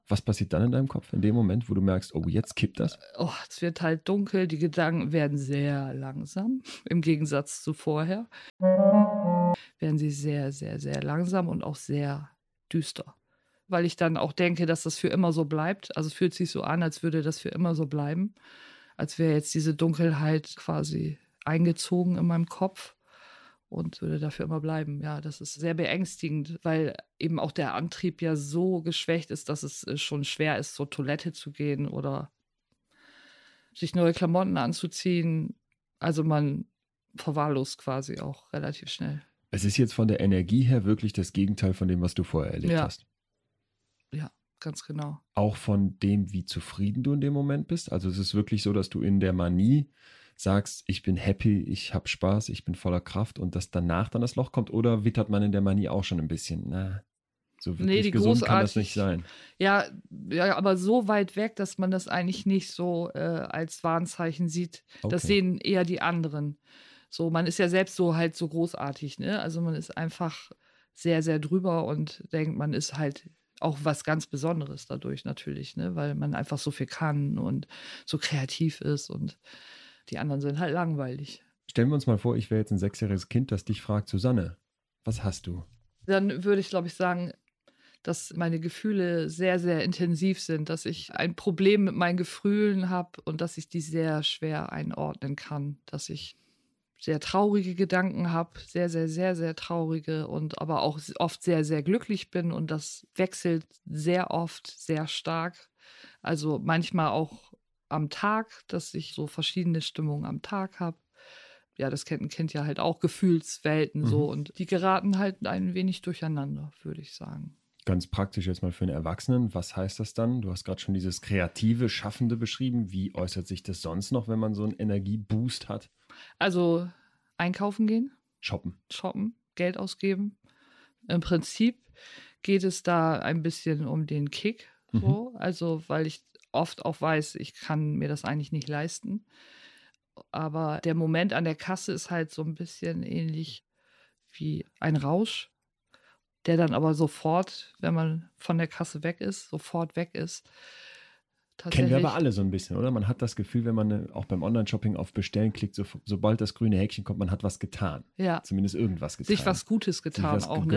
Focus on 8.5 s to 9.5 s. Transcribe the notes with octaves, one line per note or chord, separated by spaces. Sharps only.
F#3
G3
G#3
F3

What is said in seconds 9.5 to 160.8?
werden sie sehr, sehr, sehr langsam und auch sehr düster. Weil ich dann auch denke, dass das für immer so bleibt. Also es fühlt sich so an, als würde das für immer so bleiben. Als wäre jetzt diese Dunkelheit quasi eingezogen in meinem Kopf und würde dafür immer bleiben. Ja, das ist sehr beängstigend, weil eben auch der Antrieb ja so geschwächt ist, dass es äh, schon schwer ist, zur Toilette zu gehen oder sich neue Klamotten anzuziehen. Also man verwahrlost quasi auch relativ schnell. Es ist jetzt von der Energie her wirklich das Gegenteil von dem, was du vorher erlebt ja. hast. Ganz genau. Auch von dem, wie zufrieden du in dem Moment bist. Also es ist wirklich so, dass du in der Manie sagst, ich bin happy, ich habe Spaß, ich bin voller Kraft und dass danach dann das Loch kommt? Oder wittert man in der Manie auch schon ein bisschen? Na, so wirklich nee, die gesund kann das nicht sein. Ja, ja, aber so weit weg, dass man das eigentlich nicht so äh, als Warnzeichen sieht. Okay. Das sehen eher die anderen. So, man ist ja selbst so halt so großartig, ne? Also man ist einfach sehr, sehr drüber und denkt, man ist halt auch was ganz Besonderes dadurch natürlich, ne? Weil man einfach so viel kann und so kreativ ist und die anderen sind halt langweilig. Stellen wir uns mal vor, ich wäre jetzt ein sechsjähriges Kind, das dich fragt, Susanne, was hast du? Dann würde ich, glaube ich, sagen, dass meine Gefühle sehr, sehr intensiv sind, dass ich ein Problem mit meinen Gefühlen habe und dass ich die sehr schwer einordnen kann, dass ich sehr traurige Gedanken habe, sehr, sehr, sehr, sehr traurige und aber auch oft sehr, sehr glücklich bin und das wechselt sehr oft sehr stark. Also manchmal auch am Tag, dass ich so verschiedene Stimmungen am Tag habe. Ja, das kennt ein Kind ja halt auch, Gefühlswelten mhm. so und die geraten halt ein wenig durcheinander, würde ich sagen. Ganz praktisch jetzt mal für einen Erwachsenen. Was heißt das dann? Du hast gerade schon dieses kreative, schaffende beschrieben. Wie äußert sich das sonst noch, wenn man so einen Energieboost hat? Also einkaufen gehen. Shoppen. Shoppen, Geld ausgeben. Im Prinzip geht es da ein bisschen um den Kick. So. Mhm. Also, weil ich oft auch weiß, ich kann mir das eigentlich nicht leisten. Aber der Moment an der Kasse ist halt so ein bisschen ähnlich wie ein Rausch, der dann aber sofort, wenn man von der Kasse weg ist, sofort weg ist. Kennen wir aber alle so ein bisschen, oder? Man hat das Gefühl, wenn man äh, auch beim Online-Shopping auf Bestellen klickt, so, sobald das grüne Häkchen kommt, man hat was getan. Ja. Zumindest irgendwas getan. Sich was Gutes getan was auch, ne?